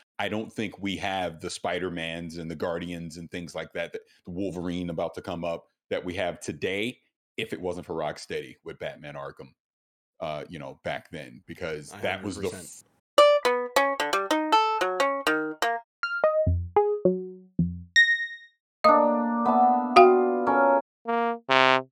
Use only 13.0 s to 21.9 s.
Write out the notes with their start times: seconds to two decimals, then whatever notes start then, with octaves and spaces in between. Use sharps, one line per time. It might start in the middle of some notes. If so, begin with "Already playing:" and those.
13.18 D5
13.45 B3
13.76 C#4
14.00 D3
14.13 G3
14.31 D#4
14.52 A4
14.81 F#3
15.00 C#4
15.27 D#3
15.62 A#3
16.03 F6
16.24 D#5
16.47 F2
16.76 G#4
17.05 F#3
17.59 F2
17.96 A#6
18.84 A#3 D4 D#5 D#6
19.45 B3 E5 A5
19.96 F4 F#4 F5 G5
20.46 C#4 A4 A#4
21.07 A#3
21.50 C3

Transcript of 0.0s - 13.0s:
I don't think we have the Spider Mans and the Guardians and things like that, the Wolverine about to come up that we have today. If it wasn't for Rocksteady with Batman Arkham, uh, you know, back then because that was the f-